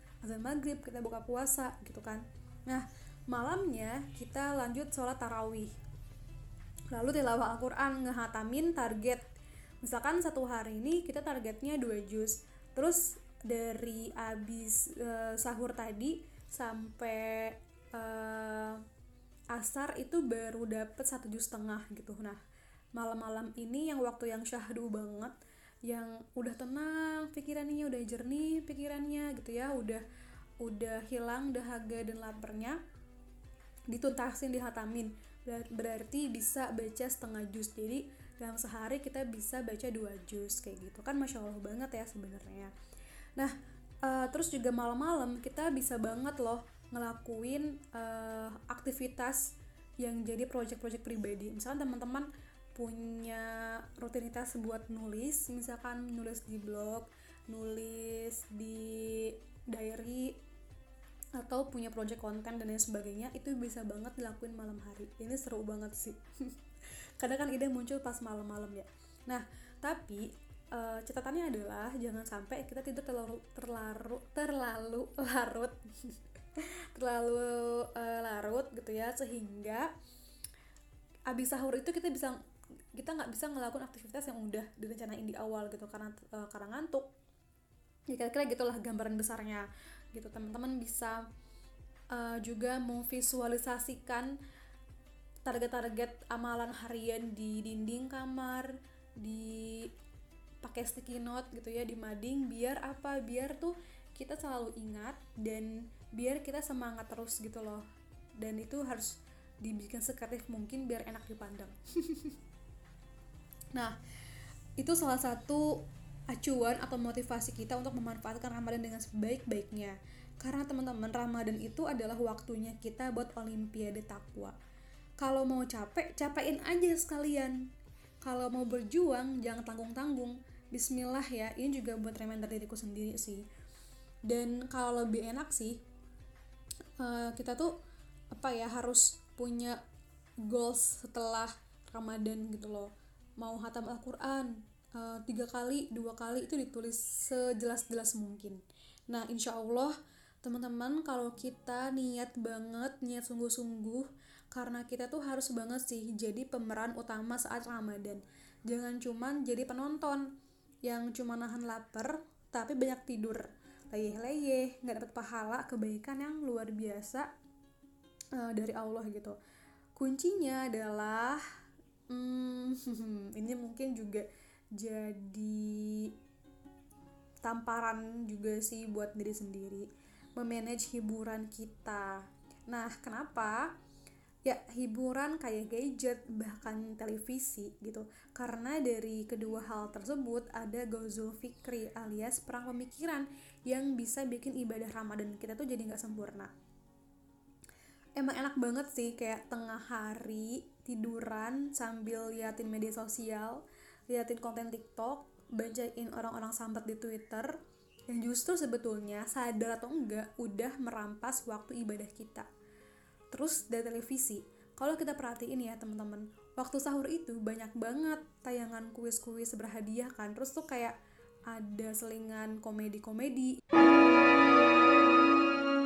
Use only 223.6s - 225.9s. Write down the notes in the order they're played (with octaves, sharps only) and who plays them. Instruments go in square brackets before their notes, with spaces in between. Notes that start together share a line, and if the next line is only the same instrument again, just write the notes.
[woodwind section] A#2 D#6 [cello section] B3 D5 [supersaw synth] C#4 F6 [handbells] E4 G#5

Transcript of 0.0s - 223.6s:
azan maghrib kita buka puasa gitu kan. Nah malamnya kita lanjut sholat tarawih. Lalu tilawah Al-Quran ngehatamin target. Misalkan satu hari ini kita targetnya dua juz. Terus dari abis uh, sahur tadi sampai uh, asar itu baru dapet satu juz setengah gitu. Nah malam-malam ini yang waktu yang syahdu banget yang udah tenang pikirannya udah jernih pikirannya gitu ya udah udah hilang dahaga dan laparnya dituntasin dihatamin. Berarti bisa baca setengah jus. Jadi dalam sehari kita bisa baca dua jus kayak gitu. Kan masya allah banget ya sebenarnya. Nah uh, terus juga malam-malam kita bisa banget loh ngelakuin uh, aktivitas yang jadi project-project pribadi. Misalnya teman-teman punya rutinitas buat nulis misalkan nulis di blog nulis di diary atau punya project konten dan lain sebagainya itu bisa banget dilakuin malam hari. Ini seru banget sih. Kadang kan ide muncul pas malam-malam ya. Nah tapi uh, catatannya adalah jangan sampai kita tidur terlalu terlalu terlalu larut terlalu uh, larut gitu ya sehingga abis sahur itu kita bisa kita nggak bisa ngelakuin aktivitas yang udah direncanain di awal gitu karena uh, karena ngantuk. Ya kira-kira gitulah gambaran besarnya gitu. Teman-teman bisa uh, juga memvisualisasikan target-target amalan harian di dinding kamar di pakai sticky note gitu ya di mading biar apa? Biar tuh kita selalu ingat dan biar kita semangat terus gitu loh dan itu harus dibikin sekreatif mungkin biar enak dipandang Nah, itu salah satu acuan atau motivasi kita untuk memanfaatkan Ramadan dengan sebaik-baiknya. Karena teman-teman, Ramadan itu adalah waktunya kita buat olimpiade takwa. Kalau mau capek, capekin aja sekalian. Kalau mau berjuang, jangan tanggung-tanggung. Bismillah ya, ini juga buat reminder diriku sendiri sih. Dan kalau lebih enak sih, uh, kita tuh apa ya harus punya goals setelah Ramadan gitu loh. Mau hatam Al-Quran uh, tiga kali dua kali itu ditulis sejelas-jelas mungkin. Nah insya Allah teman-teman kalau kita niat banget niat sungguh-sungguh karena kita tuh harus banget sih jadi pemeran utama saat Ramadan. Jangan cuman jadi penonton yang cuma nahan lapar tapi banyak tidur leyeh-leyeh nggak dapat pahala kebaikan yang luar biasa uh, dari Allah gitu. Kuncinya adalah hmm, ini mungkin juga jadi tamparan juga sih buat diri sendiri. Memanage hiburan kita. Nah kenapa ya hiburan kayak gadget bahkan televisi gitu. Karena dari kedua hal tersebut ada gozul fikri alias perang pemikiran yang bisa bikin ibadah ramadan kita tuh jadi nggak sempurna. Emang enak banget sih kayak tengah hari tiduran sambil liatin media sosial liatin konten TikTok bacain orang-orang sambat di Twitter yang justru sebetulnya sadar atau enggak udah merampas waktu ibadah kita terus dari televisi. Kalau kita perhatiin ya teman-teman waktu sahur itu banyak banget tayangan kuis-kuis berhadiah kan. Terus tuh kayak ada selingan komedi-komedi